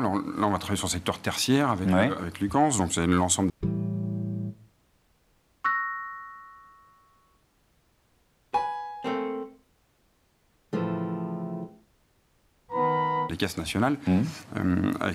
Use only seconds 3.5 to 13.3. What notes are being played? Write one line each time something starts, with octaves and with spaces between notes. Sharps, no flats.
A2 E3 G3
C#6 E6 F#6 A#6
B4 G#5
A3 A#3 C4
A2 C#3 E3 F3 A3
D#3 B3 A#5 B5